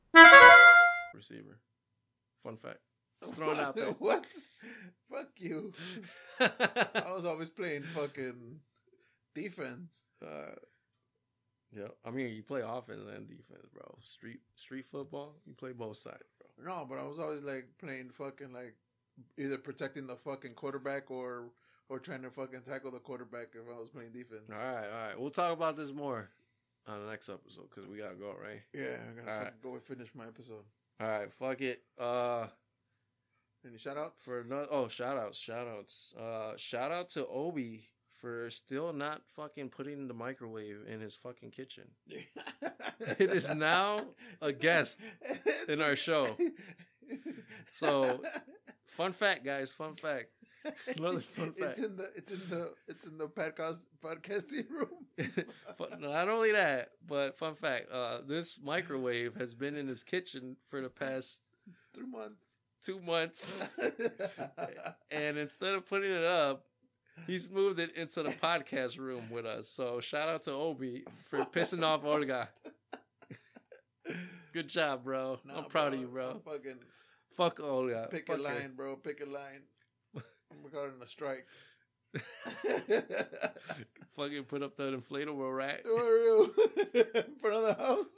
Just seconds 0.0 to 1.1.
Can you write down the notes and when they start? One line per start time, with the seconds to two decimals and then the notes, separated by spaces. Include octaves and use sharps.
0.16 E4
0.24 F5
0.32 C#5
0.41 B4
0.49 F5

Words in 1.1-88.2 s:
receiver. Fun fact. Just throwing out there. what? Fuck you. I was always playing fucking defense. uh, yeah, I mean, you play offense and defense, bro. Street street football, you play both sides, bro. No, but I was always like playing fucking like either protecting the fucking quarterback or or trying to fucking tackle the quarterback if I was playing defense. All right, all right. We'll talk about this more on the next episode because we gotta go, right? Yeah, I gotta right. go and finish my episode. All right, fuck it. Uh, Any shout outs? for another oh, shout outs, shout outs. Uh, shout out to Obi for still not fucking putting the microwave in his fucking kitchen. It is now a guest in our show. So, Fun fact, guys. Fun fact. Another fun fact. It's in the it's in the it's in the podcast podcasting room. But not only that, but fun fact: uh, this microwave has been in his kitchen for the past Three months. two months, and instead of putting it up, he's moved it into the podcast room with us. So shout out to Obi for pissing off Olga. Good job, bro. Nah, I'm proud of you, I'm bro. fucking Fuck Olga. pick Fuck a line, bro. Pick a line. I'm regarding a strike. Fucking put up that inflatable rat. Oreo in front of the house.